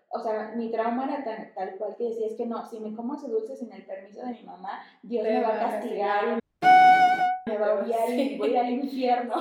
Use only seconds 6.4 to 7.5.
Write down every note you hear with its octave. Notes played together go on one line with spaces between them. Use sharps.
F#5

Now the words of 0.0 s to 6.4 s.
o sea, mi trauma era tan, tal cual que decía, es que no, si me como ese dulce sin el permiso de mi mamá, Dios me va a castigar y